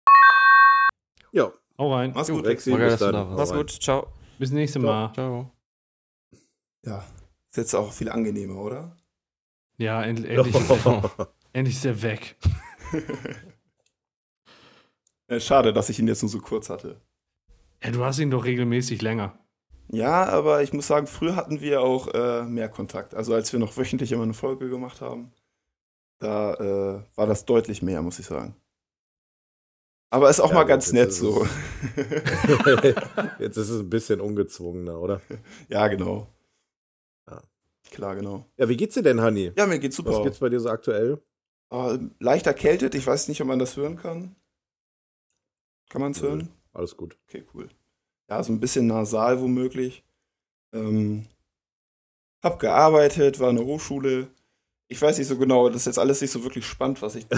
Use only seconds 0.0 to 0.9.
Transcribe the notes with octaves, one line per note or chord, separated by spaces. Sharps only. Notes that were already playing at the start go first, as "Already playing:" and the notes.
C#6
A#6
G6
C#6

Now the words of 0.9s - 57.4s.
Ja, Hau rein. Mach's gut. Rexi, bis dann. da. Mach's gut. Ciao. Bis nächstes Mal. Ciao. Ja. Ist jetzt auch viel angenehmer, oder? Ja, end endlich, endlich ist er weg. Schade, dass ich ihn jetzt nur so kurz hatte. Ja, du hast ihn doch regelmäßig länger. Ja, aber ich muss sagen, früher hatten wir auch äh, mehr Kontakt. Also als wir noch wöchentlich immer eine Folge gemacht haben, da äh, war das deutlich mehr, muss ich sagen. Aber ist auch Ja, mal ganz nett so. Jetzt ist es ein bisschen ungezwungener, oder? ja, genau. Ja. Klar, genau. Ja, wie geht's dir denn, Hanni? Ja, mir geht's super. Was gibt's bei dir so aktuell? Ah, leicht erkältet, ich weiß nicht, ob man das hören kann. Kann man es hören? Alles gut. Okay, cool. Ja, so ein bisschen nasal womöglich. Ähm, hab gearbeitet, war in der Hochschule. Ich weiß nicht so genau, das ist jetzt alles nicht so wirklich spannend, was ich